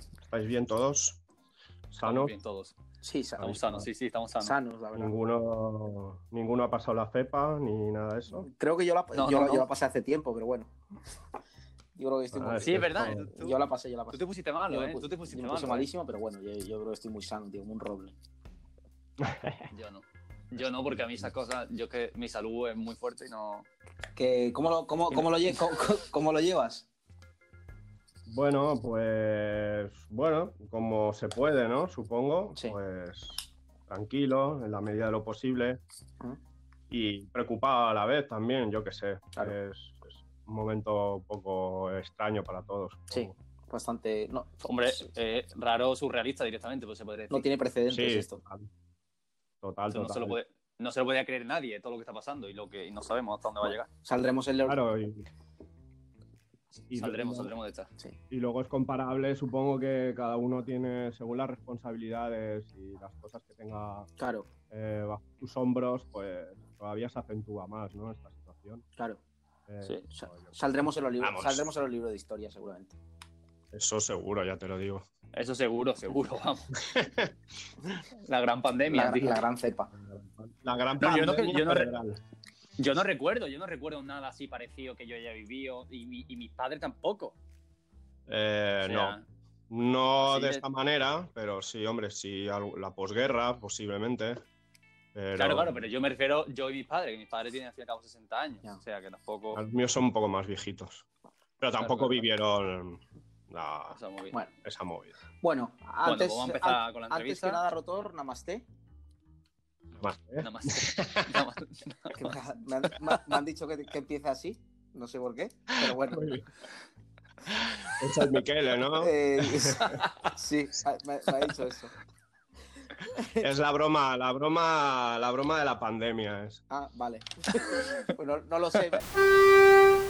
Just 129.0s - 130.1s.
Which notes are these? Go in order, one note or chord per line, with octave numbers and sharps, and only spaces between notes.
G4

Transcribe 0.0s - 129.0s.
¿Estáis bien todos? ¿Sanos? bien todos. Sí, sa- Estamos sanos, sí, sí, estamos sanos. sanos, la verdad. Ninguno, ninguno ha pasado la cepa ni nada de eso. Creo que yo la, No, yo, no, yo no. la pasé hace tiempo, pero bueno. Yo creo que estoy Ah, muy Sí, es verdad. ¿eh? Tú, Yo la pasé, yo la pasé. tú te pusiste malo, ¿eh? Tú te pusiste yo me malo. puse ¿eh? malísimo, pero bueno, yo, yo creo que estoy muy sano, tío, como un roble. Yo no. Yo no, porque a mí esas cosas, yo que mi salud es muy fuerte y no. ¿Qué- ¿Cómo, lo, cómo, cómo lo, lle- cómo- cómo lo llevas? Bueno, pues bueno, como se puede, ¿no? Supongo. Sí. Pues tranquilo, en la medida de lo posible. Y preocupado a la vez también, yo qué sé. Claro. Es, es un momento un poco extraño para todos. Sí, bastante. No, Hombre, eh, raro surrealista directamente, pues se podría decir. no tiene precedentes Sí, esto. total. Total, Eso no, se lo puede, no se lo podía creer nadie todo lo que está pasando y lo que y no sabemos hasta dónde va a llegar. Saldremos en el. Claro, y, y saldremos, luego- saldremos de esta. Sí. Y luego es comparable, supongo que cada uno tiene, según las responsabilidades y las cosas que tenga Claro, eh, bajo sus hombros, pues todavía se acentúa más, ¿no? Esta situación. claro. Eh, Sí. Saldremos en los libros, saldremos en los libros de historia, seguramente. Eso seguro, ya te lo digo. Eso seguro, seguro, vamos. la gran pandemia, La, gran cepa. La gran No, yo no- pandemia yo no. Yo recuerdo, yo no recuerdo nada así parecido que yo haya vivido y, mi- y mis padres tampoco. Eh, O sea, no, no de de- esta manera, pero sí, hombre, sí, la posguerra, posiblemente. Pero Claro, claro, pero yo me refiero yo y mis padres, que mis padres tienen al fin y al cabo 60 años. O sea que tampoco. Los míos son un poco más viejitos. Pero tampoco claro. vivieron la- muy bien. Bueno, esa movida. bueno, antes, vamos a an- con la antes que nada, Rotor, namaste. ¿eh? Que me, han, me- me han dicho que, que empieza así, no sé por qué, pero bueno. Ese es Miquele, ¿no? Eh, sí, me, me ha dicho eso. Es la broma, la broma, la broma de la pandemia. Es. Ah, vale. Bueno, no lo sé.